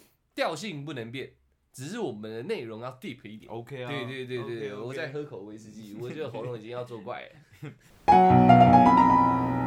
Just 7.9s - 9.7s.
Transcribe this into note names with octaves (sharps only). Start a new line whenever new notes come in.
G#5
F#3 F#5
B1
B2 F5
F5
B1
G#5
F2 B5
A#5
B5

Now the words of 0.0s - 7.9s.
调性不能变，只是我们的内容要 deep 一点。OK 啊。对对对对我在喝口威士忌， 我觉得喉咙已经要作怪了。